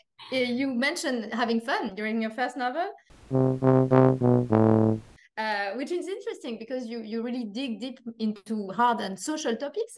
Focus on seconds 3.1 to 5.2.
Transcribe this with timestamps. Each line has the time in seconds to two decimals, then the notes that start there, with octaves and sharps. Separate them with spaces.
3.32 C3
3.62 C3
3.91 C3
4.21 B2
4.51 A2